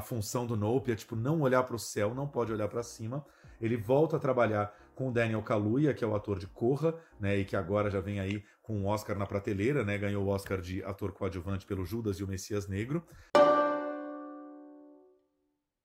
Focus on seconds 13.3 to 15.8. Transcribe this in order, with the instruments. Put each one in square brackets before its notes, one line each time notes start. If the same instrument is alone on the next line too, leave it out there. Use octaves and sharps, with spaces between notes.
[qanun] D4 F#4 C5 [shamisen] D5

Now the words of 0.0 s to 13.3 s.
a função do Nope, é tipo não olhar para o céu, não pode olhar para cima. Ele volta a trabalhar com o Daniel Kaluuya, que é o ator de Corra, né? E que agora já vem aí com o um Oscar na prateleira, né? Ganhou o Oscar de ator coadjuvante pelo Judas e o Messias Negro.